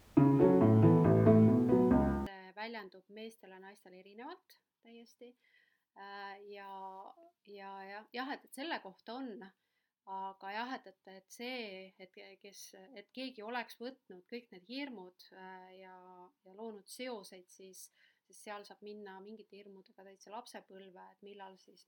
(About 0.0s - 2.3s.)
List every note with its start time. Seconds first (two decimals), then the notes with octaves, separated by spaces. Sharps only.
0.17 C#3
0.39 F#3 C#4 F#4 A4
0.61 A2
0.82 E3 B3 A4
1.04 A1
1.26 A2 A3
1.48 B2
1.69 F#3 B3
1.91 C#2